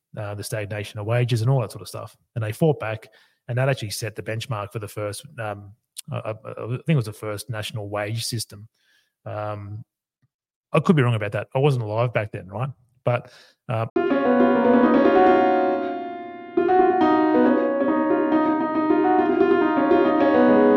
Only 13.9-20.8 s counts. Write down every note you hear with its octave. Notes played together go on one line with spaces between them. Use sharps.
F4
C#4
B3
F4
A#3
B3
C#4
D#4
C#4
F4
F#4
F4
F4
F#4
F4
F4
D#4
B3
C#4
C#4
D#4
F4
D#4
D#4
D#4
D#4
F4
F#4
F4
F4
F4
F4
D#4
C#4
F4
D#4
C#4
B3
G#3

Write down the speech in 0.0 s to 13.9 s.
uh, the stagnation of wages and all that sort of stuff. And they fought back, and that actually set the benchmark for the first. Um, I, I, think it was the first national wage system. Um, I could be wrong about that. I wasn't alive back then, right? But uh,